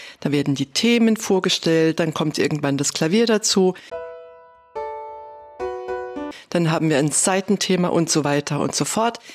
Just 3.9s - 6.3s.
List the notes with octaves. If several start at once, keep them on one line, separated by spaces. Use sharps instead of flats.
B4 E5
A4 D5
F#4 B4
F#4 B4
D4